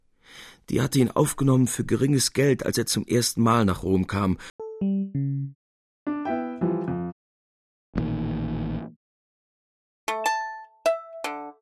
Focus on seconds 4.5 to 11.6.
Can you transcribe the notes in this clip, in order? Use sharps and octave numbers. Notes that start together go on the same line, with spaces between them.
A4
G3
C#3
D4
B3 E4 E5 G5
E3 F3 G3
F2
A1 G2 A#2 D#3
A3
A5
E5
D3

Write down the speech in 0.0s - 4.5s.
Die hatte ihn aufgenommen für geringes Geld, als er zum ersten Mal nach Rom kam,